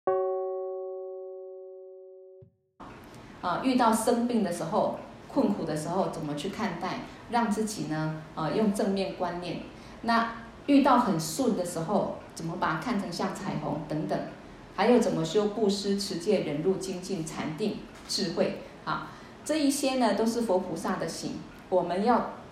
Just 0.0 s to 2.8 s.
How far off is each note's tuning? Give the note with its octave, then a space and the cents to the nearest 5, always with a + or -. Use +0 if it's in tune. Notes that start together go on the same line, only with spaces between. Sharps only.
F#4 +35 C#5 +0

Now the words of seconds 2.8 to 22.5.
啊，遇到生病的时候、困苦的时候，怎么去看待？让自己呢，啊，用正面观念。那遇到很顺的时候，怎么把它看成像彩虹等等？还有怎么修布施、持戒、忍辱、精进、禅定、智慧？啊，这一些呢，都是佛菩萨的行。我们要